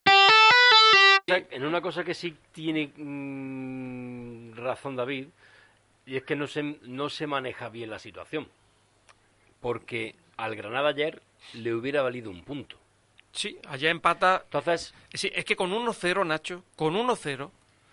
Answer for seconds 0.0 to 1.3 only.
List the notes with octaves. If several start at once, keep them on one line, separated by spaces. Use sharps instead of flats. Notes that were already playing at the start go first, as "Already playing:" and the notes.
G4
A4
B4
A4
G4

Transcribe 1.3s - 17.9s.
cosa, en una cosa que sí tiene mm, razón David, y es que no se, no se maneja bien la situación. Porque al Granada ayer le hubiera valido un punto. Sí, allá empata. Entonces, Sí, es que con 1-0, Nacho, con 1-0,